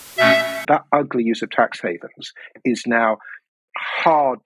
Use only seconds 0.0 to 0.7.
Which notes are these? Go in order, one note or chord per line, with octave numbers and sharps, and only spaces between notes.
B2 A3 C#4 E5